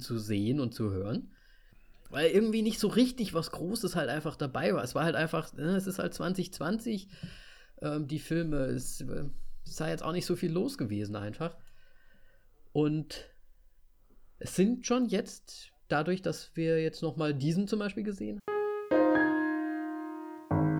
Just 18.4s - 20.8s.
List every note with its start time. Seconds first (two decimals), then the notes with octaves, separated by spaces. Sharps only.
18.48 G#4
18.91 D#4 F4 C5 D#5
19.15 G#6
20.51 G#1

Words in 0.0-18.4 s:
zu sehen und zu hören. Weil irgendwie nicht so richtig was Großes halt einfach dabei war. Es war halt einfach, äh, es ist halt 2020. Ähm, die Filme, es, äh, es sei jetzt auch nicht so viel los gewesen einfach. Und es sind schon jetzt, dadurch, dass wir jetzt noch mal diesen zum Beispiel gesehen